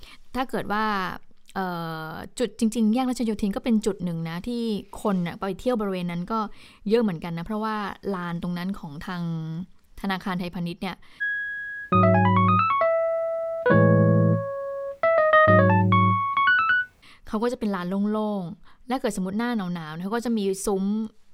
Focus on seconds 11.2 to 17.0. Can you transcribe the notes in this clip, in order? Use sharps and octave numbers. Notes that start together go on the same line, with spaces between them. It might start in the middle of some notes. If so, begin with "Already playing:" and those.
Already playing: G#6
G#2 F#3 D#6
E5
G#5
B5
C#6
D#6
E6
C#6
E5
B4
A2 E3 G#3 C#5
E5
D#5
D#5
G#2 F#3 D#5
C#5
A5
C#6
C#6
F#6
E6
F#6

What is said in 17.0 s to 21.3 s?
เขาก็จะเป็นลานโล่งๆ และเกิดสมมติหน้าหนาวๆเขาก็จะมีซุ้ม